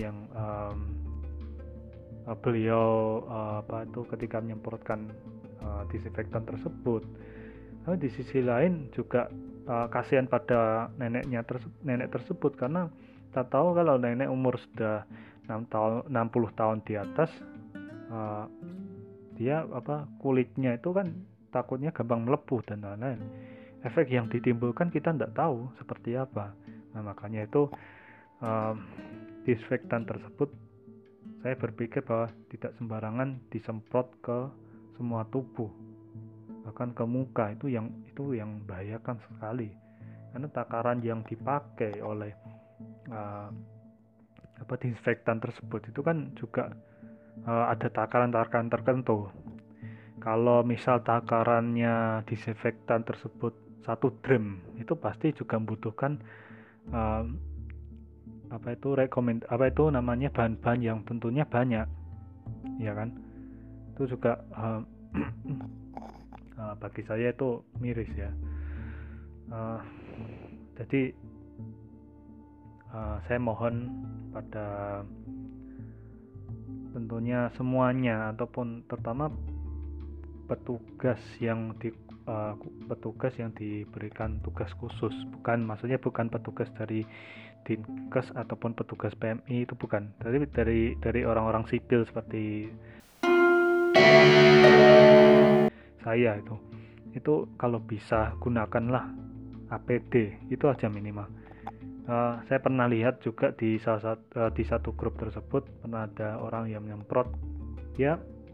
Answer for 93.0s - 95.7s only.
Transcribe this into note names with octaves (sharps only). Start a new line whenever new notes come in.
F4
A3 F#4 E5
A4 D#5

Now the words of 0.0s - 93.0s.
yang um, beliau uh, apa itu ketika menyemprotkan uh, disinfektan tersebut. Tapi di sisi lain juga uh, kasihan pada neneknya terse nenek tersebut karena kita tahu kalau nenek umur sudah 6 tahun 60 tahun di atas uh, dia apa kulitnya itu kan takutnya gampang melepuh dan lain-lain. Efek yang ditimbulkan kita tidak tahu seperti apa. Nah makanya itu um, disinfektan tersebut saya berpikir bahwa tidak sembarangan disemprot ke semua tubuh bahkan ke muka itu yang itu yang bahayakan sekali karena takaran yang dipakai oleh uh, apa disinfektan tersebut itu kan juga uh, ada takaran-takaran tertentu. Kalau misal takarannya disinfektan tersebut satu drum itu pasti juga membutuhkan uh, apa itu rekomend apa itu namanya bahan-bahan yang tentunya banyak, ya kan? Itu juga uh, uh, bagi saya itu miris ya. Uh, jadi uh, saya mohon pada tentunya semuanya ataupun terutama petugas yang di uh, petugas yang diberikan tugas khusus bukan maksudnya bukan petugas dari dinkes ataupun petugas PMI itu bukan dari dari dari orang-orang sipil seperti